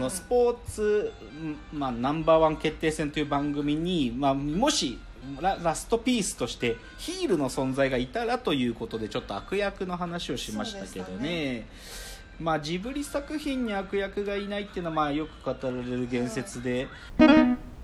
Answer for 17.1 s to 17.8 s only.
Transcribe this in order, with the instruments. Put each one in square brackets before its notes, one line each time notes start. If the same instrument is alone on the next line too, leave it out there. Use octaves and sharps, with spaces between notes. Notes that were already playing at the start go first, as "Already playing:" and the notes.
[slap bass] B3 [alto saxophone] D#4
[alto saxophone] C#4
D#4
[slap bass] B3